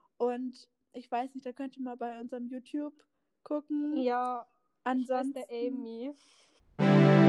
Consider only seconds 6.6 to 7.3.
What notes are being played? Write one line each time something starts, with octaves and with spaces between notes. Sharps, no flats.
D3 G3 C4 E4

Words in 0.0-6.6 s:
Und ich weiß nicht, da könnt ihr mal bei unserem YouTube gucken. Ja, Ansonsten, ich heiße Amy.